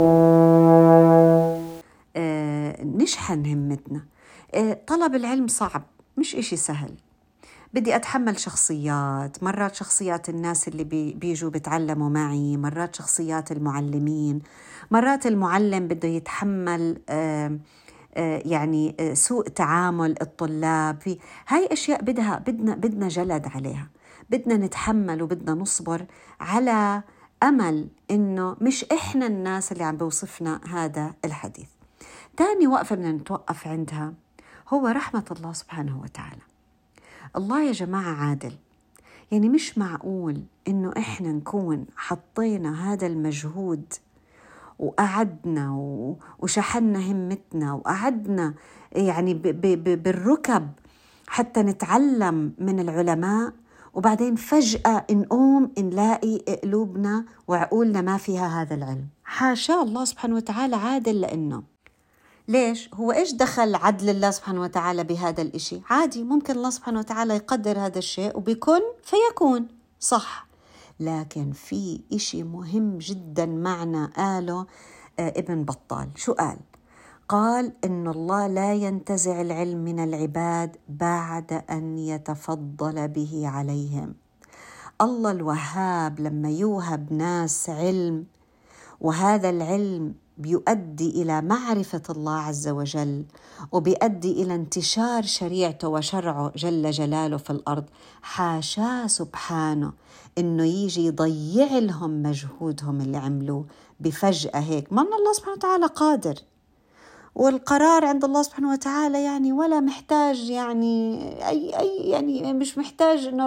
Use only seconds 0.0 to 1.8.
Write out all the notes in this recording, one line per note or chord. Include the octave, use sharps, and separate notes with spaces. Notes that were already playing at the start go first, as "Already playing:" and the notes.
Already playing: E3